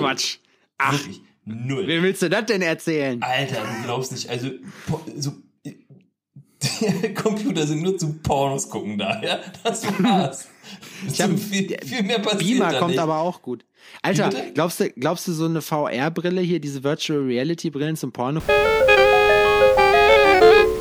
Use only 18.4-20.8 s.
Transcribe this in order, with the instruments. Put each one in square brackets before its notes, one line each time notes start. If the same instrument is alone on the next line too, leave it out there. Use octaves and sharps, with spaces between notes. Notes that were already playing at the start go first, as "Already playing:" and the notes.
[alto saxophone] G#4 [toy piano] D5
[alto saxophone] A4 [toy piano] B4
[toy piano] C5
[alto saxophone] G#4
[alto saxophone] G4 [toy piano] C5
[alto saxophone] G#4
[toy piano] F#5
D#5
C#6
C5
[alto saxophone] G4 [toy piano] G#5
[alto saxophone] G#4 [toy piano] F5
[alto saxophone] A4 [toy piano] C#5
[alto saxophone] G#4
[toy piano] D#4 [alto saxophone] G4
[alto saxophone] F#4
[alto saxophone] F4 [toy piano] A4
[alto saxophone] G#4
[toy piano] F#4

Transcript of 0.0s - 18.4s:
Quatsch. Ach, Wirklich null. wem willst du das denn erzählen? Alter, du glaubst nicht. Also so die Computer sind nur zum Pornos gucken da, ja. Das war's. Ich hab- viel, viel mehr passiert Beamer kommt nicht. aber auch gut. Alter, glaubst du, glaubst du, so eine VR-Brille hier, diese Virtual Reality Brillen zum Porno